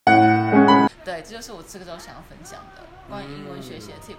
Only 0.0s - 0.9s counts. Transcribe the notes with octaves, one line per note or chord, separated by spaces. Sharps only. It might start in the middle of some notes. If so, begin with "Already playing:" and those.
A2 F#5
G#3 C#4
B5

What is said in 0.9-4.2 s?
对，这就是我这个周想要分享的关于英文学习的 tip。